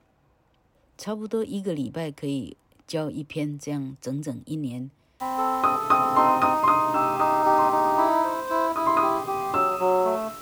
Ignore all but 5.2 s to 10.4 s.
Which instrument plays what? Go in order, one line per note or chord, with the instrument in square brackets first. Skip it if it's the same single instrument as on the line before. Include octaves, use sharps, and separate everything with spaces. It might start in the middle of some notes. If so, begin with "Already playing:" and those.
Already playing: [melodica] C4 [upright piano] B5
[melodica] A4
[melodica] A4 [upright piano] D#6
[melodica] C4 [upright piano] D#6
[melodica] D#4 [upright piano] C6
[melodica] D#4 [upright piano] D#6
[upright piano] C6
[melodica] D#4 [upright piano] D#6
[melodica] G4 [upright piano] E6
[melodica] D#4 [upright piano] D#6
[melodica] G4
[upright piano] C6
[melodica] D#4
[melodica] E4 [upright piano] B5
[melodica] C5
E4
[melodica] E4 [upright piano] D#6
[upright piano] C6
D#6
[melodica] G4
G4
[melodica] F#3 [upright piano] E6
[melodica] F#3
A3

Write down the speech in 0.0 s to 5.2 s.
差不多一个礼拜可以交一篇，这样整整一年